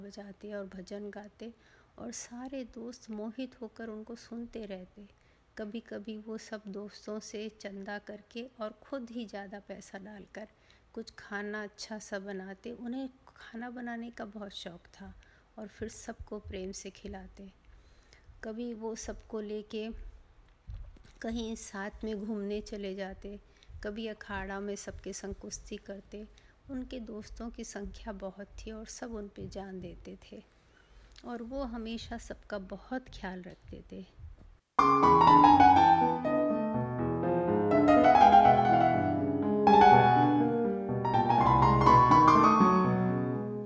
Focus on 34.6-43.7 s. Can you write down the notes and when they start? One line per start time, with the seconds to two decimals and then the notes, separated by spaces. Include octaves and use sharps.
34.79 C#3 C6 D6
35.03 E2 B5 C#6
35.21 A#5
35.27 D3 A5 B5
35.44 G#5 A#5
35.52 F#2
35.60 F#5 G#5
35.76 E3 G5 A5
36.01 B3
36.25 D3 D#5
36.50 A3
36.74 B2
36.99 E2
37.23 F3
37.47 G#2
37.71 D3 E5
37.88 D#5 F5
37.96 B3
38.04 E5 F#5
38.15 G#5
38.21 G#3 F5 G5
38.32 F5 G5
38.45 B2 E5 F#5
38.57 G5
38.65 F#5
38.69 E3 F5
38.80 E5 F#5
38.94 G2
39.18 C#3
39.42 G#3
39.67 G3 G#5
39.73 A5
39.81 F#5 G#5
39.92 B2
40.16 D3
40.40 A#3
40.64 G3
40.89 B2
41.05 A#5
41.13 A#2 G5 A5
41.29 G#5 A#5
41.38 C2 C6
41.46 A5 B5
41.62 G#3 A#5 C6
41.81 C6
41.86 B2 B5 C#6
42.10 D#3 B5 C#6
42.28 C6 D6
42.35 A3
42.43 C#6 D#6
42.60 F#3
42.84 B2
43.09 C#3
43.33 G#3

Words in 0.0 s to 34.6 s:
बजाते और भजन गाते और सारे दोस्त मोहित होकर उनको सुनते रहते। कभी कभी वो सब दोस्तों से चंदा करके और ख़ुद ही ज़्यादा पैसा डालकर कुछ खाना अच्छा सा बनाते। उन्हें खाना बनाने का बहुत शौक़ था। और फिर सबको प्रेम से खिलाते। कभी वो सबको लेके कहीं साथ में घूमने चले जाते, कभी अखाड़ा में सबके संग कुश्ती करते। उनके दोस्तों की संख्या बहुत थी और सब उन पे जान देते थे। और वो हमेशा सबका बहुत ख्याल रखते थे।